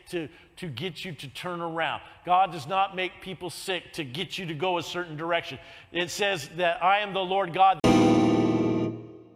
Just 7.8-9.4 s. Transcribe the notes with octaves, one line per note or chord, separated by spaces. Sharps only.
A#1 E2 G2 B2 D#3 F3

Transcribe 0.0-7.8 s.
to, to get you to turn around. God does not make people sick to get you to go a certain direction. It says that I am the Lord God